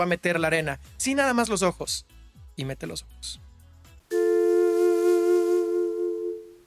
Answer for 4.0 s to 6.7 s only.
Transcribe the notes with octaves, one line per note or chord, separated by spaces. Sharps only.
F4 A4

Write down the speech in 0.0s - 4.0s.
meter la arena. Sí, nada más los ojos. Y mete los ojos.